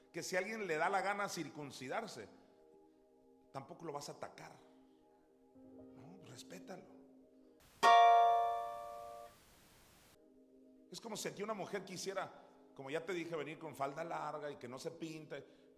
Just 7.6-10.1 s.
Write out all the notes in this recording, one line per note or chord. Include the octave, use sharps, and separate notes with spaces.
A#4 C#5 D5 F5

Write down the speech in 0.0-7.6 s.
que si alguien le da la gana circuncidarse, tampoco lo vas a atacar respétalo.